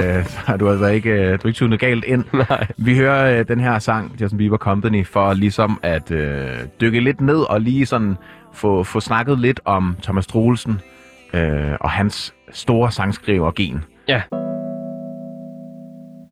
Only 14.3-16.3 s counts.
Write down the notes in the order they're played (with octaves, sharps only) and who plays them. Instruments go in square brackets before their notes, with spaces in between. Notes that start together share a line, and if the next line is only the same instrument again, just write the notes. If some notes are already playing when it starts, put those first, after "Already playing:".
[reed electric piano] E3 G3 B3 C#5 E5